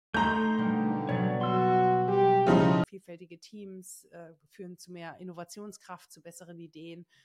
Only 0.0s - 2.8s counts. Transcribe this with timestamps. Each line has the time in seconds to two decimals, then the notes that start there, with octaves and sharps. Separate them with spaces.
0.14 A3 D#4 A#5 C6 G6
0.58 B2 D3 G3 A#3
1.09 B2 F#3 C#5 D5
1.41 F#4 C6 E6
2.08 G3 G4
2.47 C#3 F3 D#4 E4